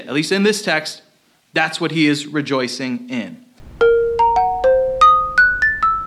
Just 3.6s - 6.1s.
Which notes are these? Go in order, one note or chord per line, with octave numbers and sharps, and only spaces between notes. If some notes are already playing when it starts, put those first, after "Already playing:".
A#4
A#5
F#5
C5
D#6
F#6
A6
E6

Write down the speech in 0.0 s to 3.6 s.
At least in this text, that's what he is rejoicing in.